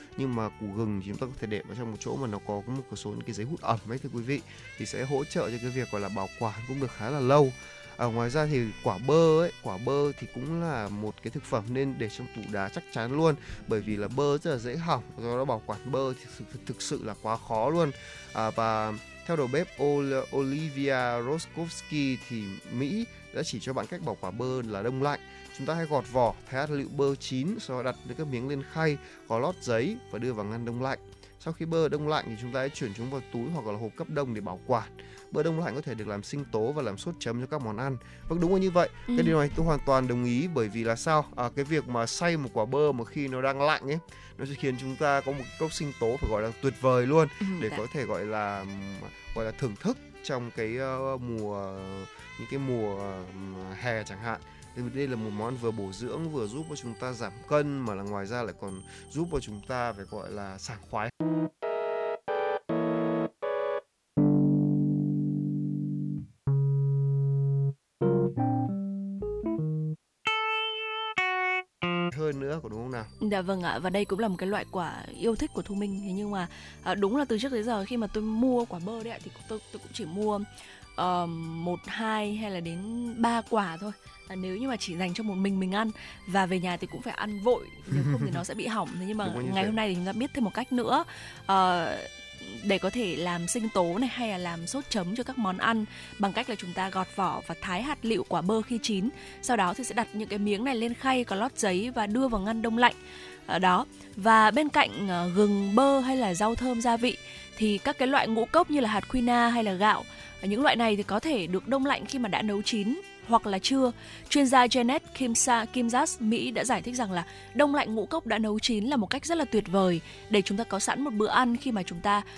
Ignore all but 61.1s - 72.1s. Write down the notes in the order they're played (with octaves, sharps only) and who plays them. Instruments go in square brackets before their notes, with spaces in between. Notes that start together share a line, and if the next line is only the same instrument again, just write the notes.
[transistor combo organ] E3 D#4
G#4 A#4 D#5 E5
G#4 A4 B4 D5 G5
E3 A#3 E4 A4 C#5 D#5
G#4 B4 C#5 D5
[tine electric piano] D3 G3 B3 D4
[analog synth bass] C#3
[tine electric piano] C#3 F#3 G3 F4 A#4
A#2 C4 D4 G5
G3
A1 G#4
A3 E4
D#3
[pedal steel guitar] A4
F#4
F3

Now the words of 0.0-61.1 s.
Nhưng mà củ gừng thì chúng ta có thể để vào trong một chỗ mà nó có một số những cái giấy hút ẩm ấy thưa quý vị. Thì sẽ hỗ trợ cho cái việc gọi là bảo quản cũng được khá là lâu à, ngoài ra thì quả bơ ấy quả bơ thì cũng là một cái thực phẩm nên để trong tủ đá chắc chắn luôn bởi vì là bơ rất là dễ hỏng do đó bảo quản bơ thì thực, thực sự là quá khó luôn à, và theo đầu bếp Olivia Roskovsky thì Mỹ đã chỉ cho bạn cách bảo quản bơ là đông lạnh. Chúng ta hãy gọt vỏ, thái hạt lựu bơ chín, sau đó đặt những các miếng lên khay, có lót giấy và đưa vào ngăn đông lạnh. Sau khi bơ đông lạnh thì chúng ta hãy chuyển chúng vào túi hoặc là hộp cấp đông để bảo quản. Bơ đông lạnh có thể được làm sinh tố và làm sốt chấm cho các món ăn. Vâng đúng là như vậy. Ừ. Cái điều này tôi hoàn toàn đồng ý bởi vì là sao? À, cái việc mà xay một quả bơ mà khi nó đang lạnh ấy, nó sẽ khiến chúng ta có một cốc sinh tố phải gọi là tuyệt vời luôn ừ, để đã. có thể gọi là gọi là thưởng thức trong cái uh, mùa những cái mùa uh, hè chẳng hạn thì đây là một món vừa bổ dưỡng vừa giúp cho chúng ta giảm cân mà là ngoài ra lại còn giúp cho chúng ta phải gọi là sảng khoái